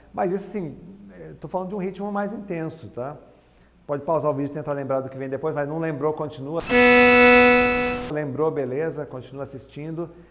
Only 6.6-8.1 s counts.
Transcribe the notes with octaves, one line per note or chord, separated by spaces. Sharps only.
B3 E6